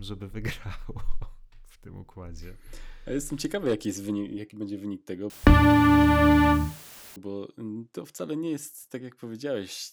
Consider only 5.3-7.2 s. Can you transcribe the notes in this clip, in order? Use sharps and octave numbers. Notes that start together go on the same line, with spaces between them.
D#2 A2 D4